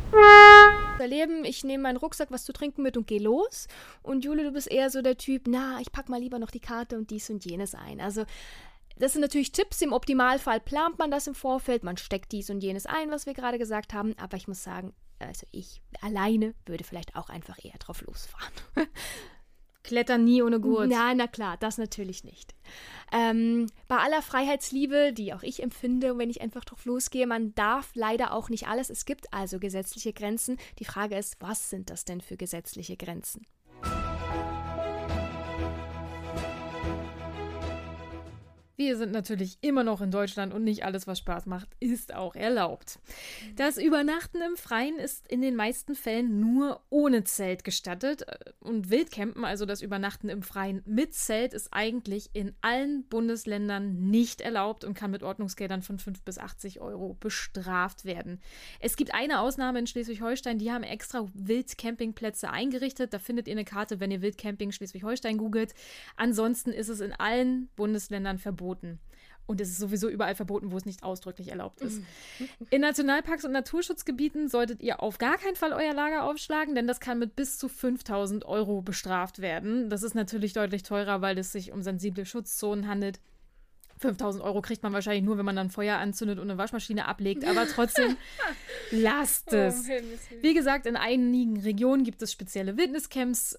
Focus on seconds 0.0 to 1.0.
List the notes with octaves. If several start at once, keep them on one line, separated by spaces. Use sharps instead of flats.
G#4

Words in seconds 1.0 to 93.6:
erleben, ich nehme meinen Rucksack, was zu trinken mit und gehe los. Und Jule, du bist eher so der Typ, na, ich pack mal lieber noch die Karte und dies und jenes ein. Also das sind natürlich Tipps. Im Optimalfall plant man das im Vorfeld, man steckt dies und jenes ein, was wir gerade gesagt haben. Aber ich muss sagen, also ich alleine würde vielleicht auch einfach eher drauf losfahren. Klettern nie ohne Gurt. Na, na klar, das natürlich nicht. Ähm, bei aller Freiheitsliebe, die auch ich empfinde, wenn ich einfach drauf losgehe, man darf leider auch nicht alles. Es gibt also gesetzliche Grenzen. Die Frage ist, was sind das denn für gesetzliche Grenzen? Wir sind natürlich immer noch in Deutschland und nicht alles, was Spaß macht, ist auch erlaubt. Das Übernachten im Freien ist in den meisten Fällen nur ohne Zelt gestattet. Und Wildcampen, also das Übernachten im Freien mit Zelt, ist eigentlich in allen Bundesländern nicht erlaubt und kann mit Ordnungsgeldern von 5 bis 80 Euro bestraft werden. Es gibt eine Ausnahme in Schleswig-Holstein, die haben extra Wildcampingplätze eingerichtet. Da findet ihr eine Karte, wenn ihr Wildcamping Schleswig-Holstein googelt. Ansonsten ist es in allen Bundesländern verboten verboten. Und es ist sowieso überall verboten, wo es nicht ausdrücklich erlaubt ist. Mhm. In Nationalparks und Naturschutzgebieten solltet ihr auf gar keinen Fall euer Lager aufschlagen, denn das kann mit bis zu 5000 Euro bestraft werden. Das ist natürlich deutlich teurer, weil es sich um sensible Schutzzonen handelt. 5000 Euro kriegt man wahrscheinlich nur, wenn man dann Feuer anzündet und eine Waschmaschine ablegt, aber trotzdem lasst oh, es. Wie gesagt, in einigen Regionen gibt es spezielle Wildniscamps.